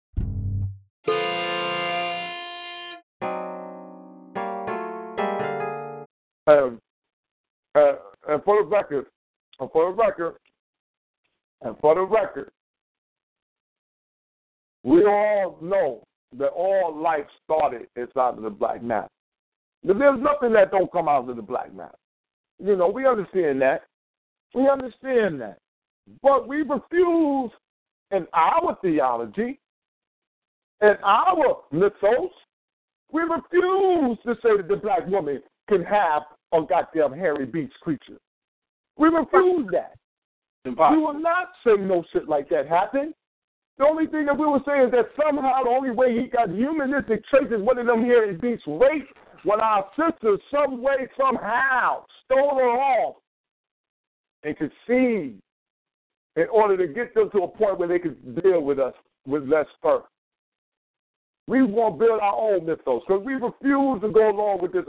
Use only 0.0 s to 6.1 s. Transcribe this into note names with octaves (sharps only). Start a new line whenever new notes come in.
F1 G2
F3 F4 A4 B4 F5
F#3 C4 D4 D#4
G3 A#3 C#5 F5
F#3 A3 F4 C#5
G3 G#3 A#3 E5
D3 F5
G#4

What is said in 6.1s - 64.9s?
Um, uh, and for the record, and for the record, and for the record, we all know that all life started inside of the black matter. There's nothing that don't come out of the black matter. You know, we understand that. We understand that. But we refuse in our theology, in our mythos, we refuse to say that the black woman can have a goddamn hairy beast creature. We refuse that. We will not say no shit like that happened. The only thing that we will say is that somehow the only way he got humanistic traits is one of them hairy beasts raped when our sisters some way, somehow stole her off and conceived in order to get them to a point where they could deal with us with less fur. We want to build our own mythos because we refuse to go along with this